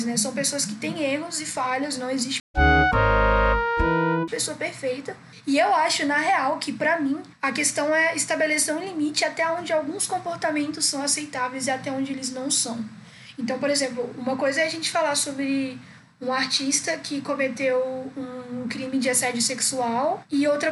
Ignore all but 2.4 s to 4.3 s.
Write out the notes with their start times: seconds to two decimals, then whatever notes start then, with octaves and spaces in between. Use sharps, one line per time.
2.57 D2 D#3 C#4 G#4 F#5
2.93 G#1 A#4 C5 C#5 D#5
3.80 E3 D#4 B4